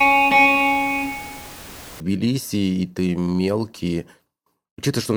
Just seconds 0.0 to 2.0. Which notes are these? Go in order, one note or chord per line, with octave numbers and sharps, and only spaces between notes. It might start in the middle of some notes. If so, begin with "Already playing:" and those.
Already playing: C#4
C#4